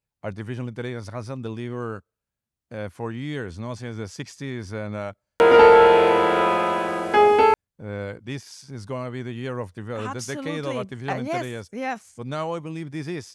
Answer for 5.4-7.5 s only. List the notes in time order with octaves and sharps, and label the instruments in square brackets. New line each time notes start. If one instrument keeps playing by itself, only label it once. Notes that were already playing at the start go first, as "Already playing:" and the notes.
Already playing: [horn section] A2 F3 G#3 B3 E4 [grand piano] A#4
[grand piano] A#4
A4
G#4
A4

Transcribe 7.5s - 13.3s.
uh, this is going to be the year of the, the decade of artificial Uh, yes, intelligence. Yes. But now I believe this is.